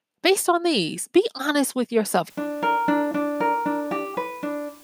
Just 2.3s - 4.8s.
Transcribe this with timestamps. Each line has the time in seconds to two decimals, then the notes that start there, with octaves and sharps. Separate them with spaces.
2.37 D4
2.63 A#4
2.88 D4
3.14 D4
3.40 A#4
3.66 D4
3.91 G4
4.17 B4
4.43 D4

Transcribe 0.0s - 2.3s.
based on these, be honest with yourself.